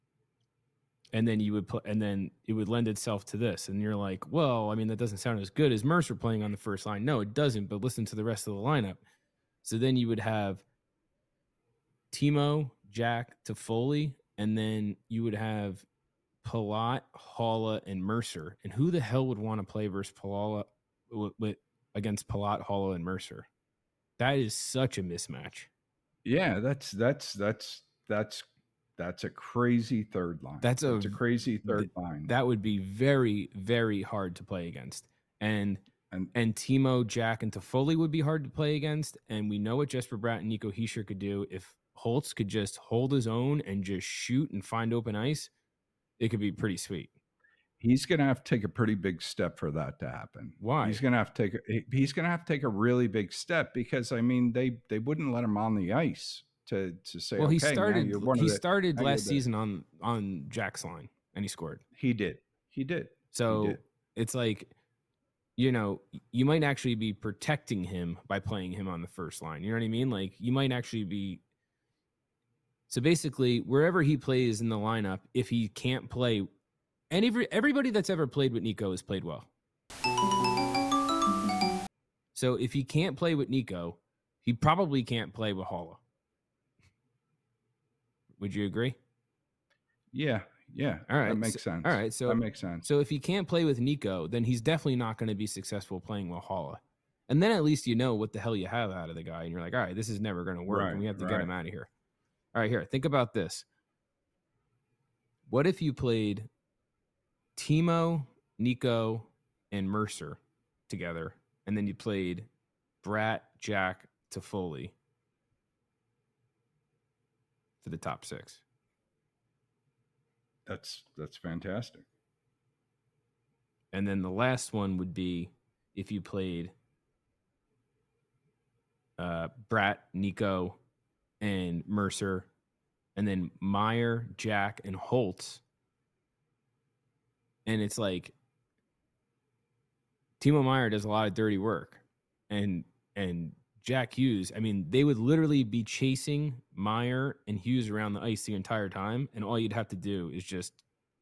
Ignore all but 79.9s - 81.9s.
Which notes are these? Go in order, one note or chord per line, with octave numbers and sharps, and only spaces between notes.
B2 A5
G3 B5
B5
B2 A5
C#4 G5
C#4 G5
C#4 D6
E4 E6
G2 D6
G2
F#5
F#3 G5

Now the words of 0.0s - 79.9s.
and then you would put and then it would lend itself to this and you're like well i mean that doesn't sound as good as mercer playing on the first line no it doesn't but listen to the rest of the lineup so then you would have timo jack Toffoli, and then you would have palat haula and mercer and who the hell would want to play versus palat with, with against palat haula and mercer that is such a mismatch yeah that's that's that's that's that's a crazy third line. That's a, that's a crazy third th- line. That would be very, very hard to play against. And and and Timo, Jack, and Toffoli would be hard to play against. And we know what Jesper Bratt and Nico Hischier could do if Holtz could just hold his own and just shoot and find open ice. It could be pretty sweet. He's going to have to take a pretty big step for that to happen. Why? He's going to have to take. A, he's going to have to take a really big step because I mean they they wouldn't let him on the ice to to say. Well, okay, he started. He the, started last season on on Jack's line, and he scored. He did. He did. So he did. it's like, you know, you might actually be protecting him by playing him on the first line. You know what I mean? Like you might actually be. So basically, wherever he plays in the lineup, if he can't play, and every, everybody that's ever played with Nico has played well.